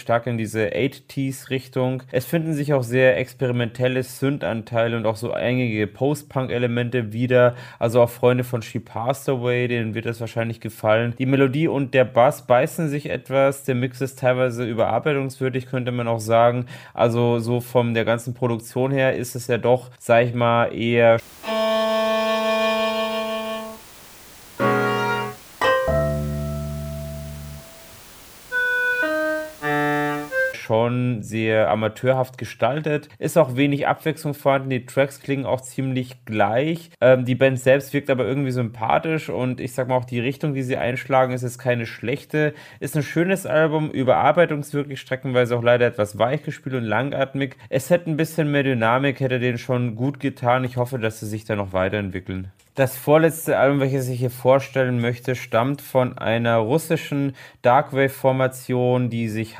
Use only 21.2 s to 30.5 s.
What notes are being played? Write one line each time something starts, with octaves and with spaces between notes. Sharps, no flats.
A3 A#4
B2 G#3 C#4 A#4
C5 B5 D6 A#6
D2 E5
B4
D#4
D3
C5